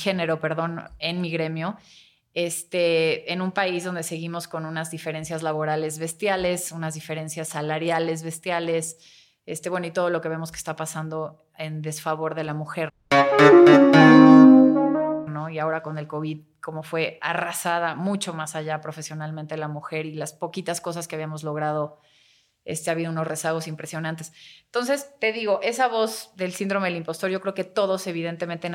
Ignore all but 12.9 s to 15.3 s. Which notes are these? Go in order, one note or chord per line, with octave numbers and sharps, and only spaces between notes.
C#3
G#4
D3
F4
D3
C#4
D#3 C#4
C4
B3
C4
C#4
D#4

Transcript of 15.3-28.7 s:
¿no? Y ahora con el COVID, como fue arrasada mucho más allá profesionalmente la mujer y las poquitas cosas que habíamos logrado, este, ha habido unos rezagos impresionantes. Entonces, te digo, esa voz del síndrome del impostor, yo creo que todos evidentemente en